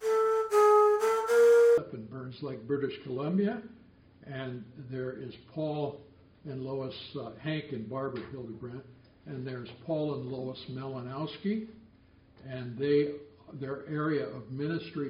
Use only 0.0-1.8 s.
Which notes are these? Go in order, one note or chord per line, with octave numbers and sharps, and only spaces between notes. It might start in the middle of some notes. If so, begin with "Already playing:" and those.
A4
G#4
A4
A#4